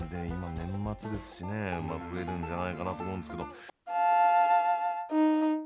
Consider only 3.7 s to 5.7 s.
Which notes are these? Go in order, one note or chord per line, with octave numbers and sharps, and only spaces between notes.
F5 A5
D#4